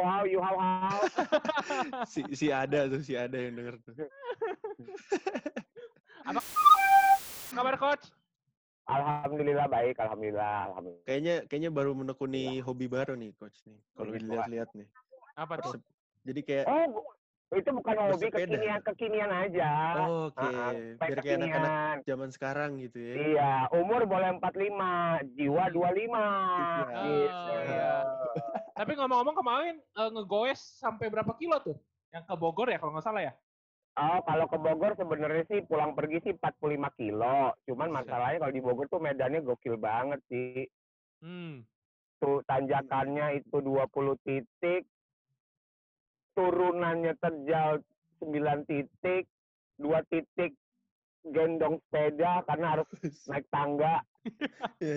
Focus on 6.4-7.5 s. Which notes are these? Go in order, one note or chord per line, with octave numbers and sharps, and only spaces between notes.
D#6
D6
D#6
G5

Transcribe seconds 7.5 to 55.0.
kabar Coach? Alhamdulillah baik, alhamdulillah, alhamdulillah. Kayaknya kayaknya baru menekuni hobi baru nih coach nih. Kalau dilihat-lihat nih. Apa tuh? Persep- Jadi kayak Oh, itu bukan hobi Bersepeda. kekinian kekinian aja. oh, oke, Ah, ah, biar kayak anak-anak zaman sekarang gitu ya. Iya, umur boleh 45, jiwa 25. Iya. Gitu. Oh, iya. Tapi ngomong-ngomong kemarin eh, ngegoes sampai berapa kilo tuh? Yang ke Bogor ya kalau nggak salah ya? Oh, kalau ke Bogor sebenarnya sih pulang pergi sih 45 kilo. Cuman masalahnya kalau di Bogor tuh medannya gokil banget sih. Hmm. Tuh tanjakannya itu 20 titik. Turunannya terjal 9 titik. 2 titik gendong sepeda karena harus naik tangga. Iya,